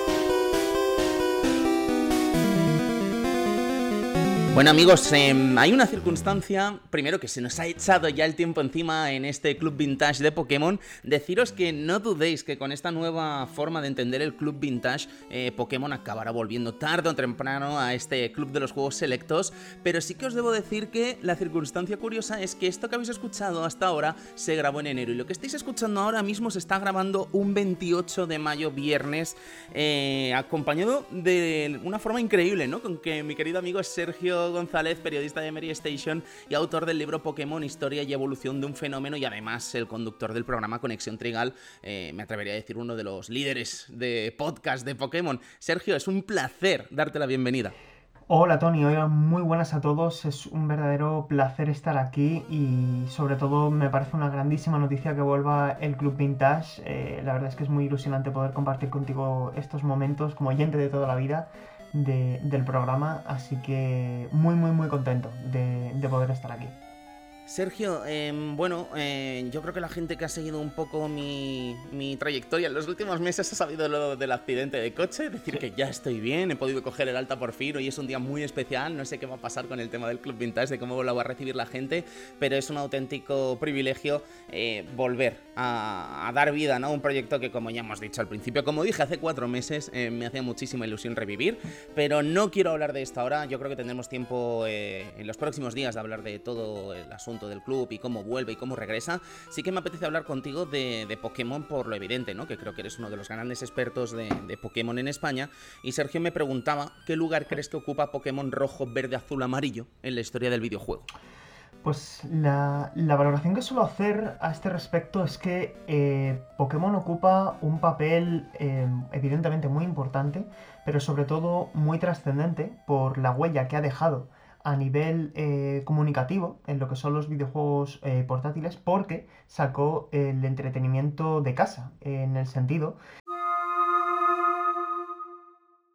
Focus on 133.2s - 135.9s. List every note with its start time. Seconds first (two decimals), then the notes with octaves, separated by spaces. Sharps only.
133.27 F4 D#6